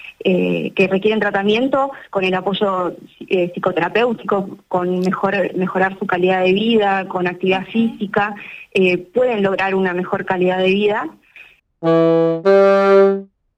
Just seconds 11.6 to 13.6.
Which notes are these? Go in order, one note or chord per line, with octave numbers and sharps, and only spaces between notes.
E3
G3